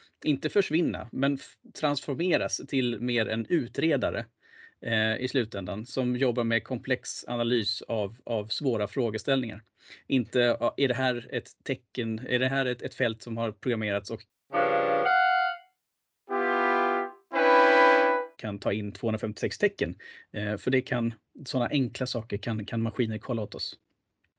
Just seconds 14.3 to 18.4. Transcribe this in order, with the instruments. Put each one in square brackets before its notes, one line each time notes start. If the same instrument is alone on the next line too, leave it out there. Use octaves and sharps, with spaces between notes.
[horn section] G2 C#3 F3 D4
F5 F#5
[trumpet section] B3 E4 F4 G4
C#4 D4 E4 B4 G5 B5